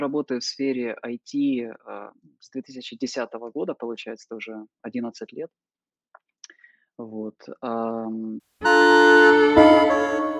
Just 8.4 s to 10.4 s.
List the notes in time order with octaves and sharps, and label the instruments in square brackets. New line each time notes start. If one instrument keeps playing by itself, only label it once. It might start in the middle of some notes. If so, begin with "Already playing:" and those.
[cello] D4 A4 [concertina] F4 A#5 F#6
[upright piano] D#4 [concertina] F5 B5
[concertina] C#5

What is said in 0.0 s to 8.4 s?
работаю в сфере IT а, с 2010 года, получается, уже 11 лет. Вот.